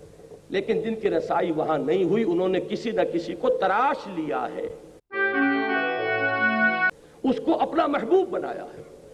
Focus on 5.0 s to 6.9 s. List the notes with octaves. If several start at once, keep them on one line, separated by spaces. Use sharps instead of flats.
A2 G4
C#4 F#4
G4
A3
F#4
E3
A2
C#4
A3
E3